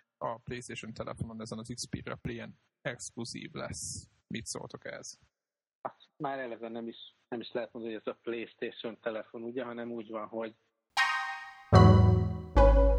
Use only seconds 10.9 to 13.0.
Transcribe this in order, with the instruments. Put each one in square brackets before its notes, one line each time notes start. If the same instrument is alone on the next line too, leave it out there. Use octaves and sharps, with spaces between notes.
[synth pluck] G5 A#5 C6 C#6 D#6 G6
E2 G#2 F#3 F#4 B5
G#1 C#4 B4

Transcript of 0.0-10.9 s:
a PlayStation telefonon ezen az Xperia Play-en exkluzív lesz. Mit szóltok ez? Azt már eleve nem is, nem is lehet mondani, hogy ez a PlayStation telefon, ugye, hanem úgy van, hogy